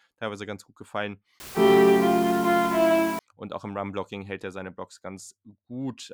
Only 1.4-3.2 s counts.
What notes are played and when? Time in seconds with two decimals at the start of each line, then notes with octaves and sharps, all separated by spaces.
1.56 C#3 F#3 A3 G4
2.00 F4
2.44 F4
2.73 E4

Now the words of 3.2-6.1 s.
Und auch im Run-Blocking hält er seine Blocks ganz gut.